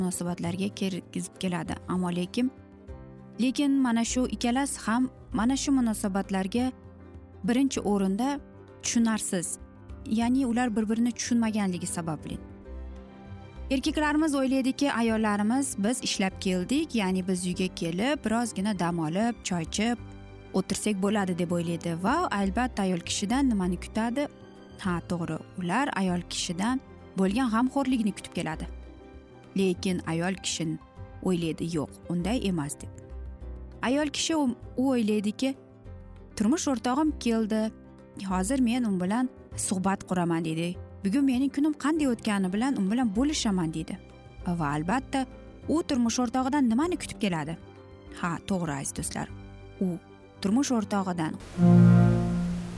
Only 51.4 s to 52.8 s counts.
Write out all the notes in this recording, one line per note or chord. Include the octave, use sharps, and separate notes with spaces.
A#1 A#2 F3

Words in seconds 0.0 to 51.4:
munosabatlarga kirgizib keladi. Ammo lekin lekin mana shu ikkalasi ham mana shu munosabatlarga birinchi o'rinda tushunarsiz. Ya'ni ular bir birini tushunmaganligi sababli. Erkaklarimiz o'ylaydiki ayollarimiz biz ishlab keldik ya'ni biz uyga kelib birozgina dam olib choy ichib o'tirsak bo'ladi deb o'ylaydi. Va albatta ayol kishidan nimani kutadi? Ha to'g'ri ular ayol kishidan bo'lgan g'amxo'rlikni kutib keladi. Lekin ayol kishi o'ylaydi yo'q unday emas deb. Ayol kishi u o'ylaydiki turmush o'rtog'im keldi hozir men u bilan suhbat quraman deydi bugun mening kunim qanday o'tgani bilan u bilan bo'lishaman deydi. Va albatta u turmush o'rtog'idan nimani kutib keladi? Ha to'g'ri aziz do'stlar. U turmush o'rtog'idan